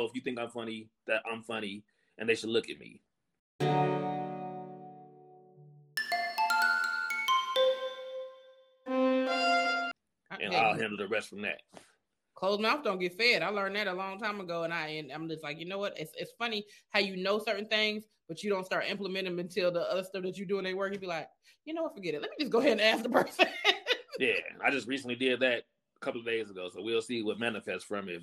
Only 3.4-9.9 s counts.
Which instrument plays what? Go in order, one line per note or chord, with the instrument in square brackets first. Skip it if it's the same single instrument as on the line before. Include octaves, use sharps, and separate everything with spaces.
[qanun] D3 F#3 A#3 D#5
[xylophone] A6
F5
A5
F6
F#6
F6
C#7
C6
C5
[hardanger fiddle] C4
F5